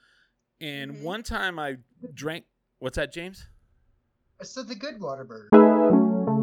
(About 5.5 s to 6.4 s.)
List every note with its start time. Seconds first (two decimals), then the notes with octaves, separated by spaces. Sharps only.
5.52 A3 D#4 G#4 B4 E5
5.90 F#3 A3 C#4
6.27 C#3 A3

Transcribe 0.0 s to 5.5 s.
And Mhm. one time I drank. What's that, James? So the good Whataburger.